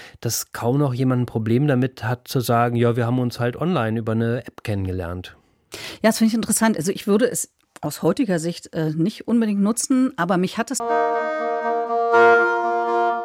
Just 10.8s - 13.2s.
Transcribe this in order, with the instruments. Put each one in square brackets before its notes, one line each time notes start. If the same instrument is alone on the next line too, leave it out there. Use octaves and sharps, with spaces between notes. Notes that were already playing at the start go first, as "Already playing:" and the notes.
Already playing: [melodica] A#3
D#4
D#4
A#3
A#3
A#3
F4 A#4
F4
A#3
F4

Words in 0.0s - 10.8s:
dass kaum noch jemand ein Problem damit hat zu sagen, ja, wir haben uns halt online über eine App kennengelernt. Ja, das finde ich interessant. Also ich würde es aus heutiger Sicht äh, nicht unbedingt nutzen, aber mich hat es